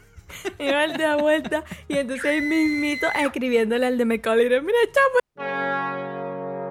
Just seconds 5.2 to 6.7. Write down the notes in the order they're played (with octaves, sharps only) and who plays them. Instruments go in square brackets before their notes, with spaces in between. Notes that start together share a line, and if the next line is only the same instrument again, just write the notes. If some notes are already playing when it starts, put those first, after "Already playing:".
[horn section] C#3 F#3 A#3 C#4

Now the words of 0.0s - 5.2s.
Y da vuelta y entonces ahí mismito escribiéndole al de Mecano y le mira, chamo,